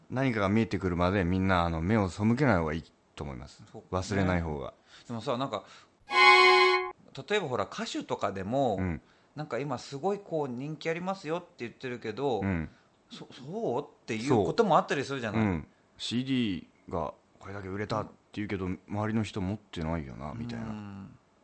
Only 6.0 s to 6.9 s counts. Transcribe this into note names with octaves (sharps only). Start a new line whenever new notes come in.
F#4 G#5 C6 C#6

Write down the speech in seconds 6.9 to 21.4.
例えばほら歌手とかでも、うん。なんか今すごいこう人気ありますよって言ってるけど、うん。そそうっていうこともあったりするじゃない、うん、CD がこれだけ売れたっていうけど、周りの人持ってないよなみたいな、うん